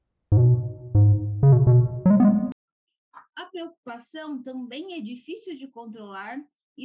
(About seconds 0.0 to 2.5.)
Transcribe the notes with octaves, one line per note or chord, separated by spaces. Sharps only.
G#2
B2
G#2
C#3
B2
B2
F#3
G#3
B3
G#3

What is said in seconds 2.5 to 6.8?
A preocupação também é difícil de controlar e